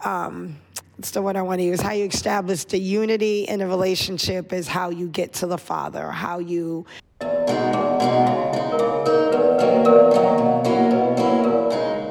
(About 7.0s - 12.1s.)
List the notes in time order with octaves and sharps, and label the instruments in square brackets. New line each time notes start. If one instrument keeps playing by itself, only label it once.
[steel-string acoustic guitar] E2 [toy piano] D#5
[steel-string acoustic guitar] B2 G#3 D#4
[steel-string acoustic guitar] E2 [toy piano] G#4
[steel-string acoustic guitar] B2 G#3 D#4 [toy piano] F#4
[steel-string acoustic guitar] C#3 [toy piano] F#4
[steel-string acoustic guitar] G#3 D#4 [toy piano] E4
[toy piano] A#4
[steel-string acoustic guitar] C#3 [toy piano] G#4
[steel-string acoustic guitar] G#3 D#4 [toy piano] A#4
[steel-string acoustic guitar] E2 [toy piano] B4
[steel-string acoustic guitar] D#3 F#3 A#3 [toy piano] B4
[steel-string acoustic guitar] E2 [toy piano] A#4
[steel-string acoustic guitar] D#3 F#3 A#3
B2
F#3 A#3 C#4 E4
[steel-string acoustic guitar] B2 [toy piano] B4
[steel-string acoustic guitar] F#3 A#3 C#4 E4
[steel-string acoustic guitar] E2 [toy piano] A#4
[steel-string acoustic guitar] C#3 G#3 D#4